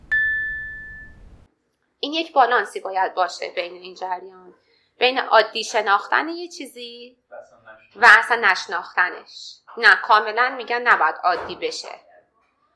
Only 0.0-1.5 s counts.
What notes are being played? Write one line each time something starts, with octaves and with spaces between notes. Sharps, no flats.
A6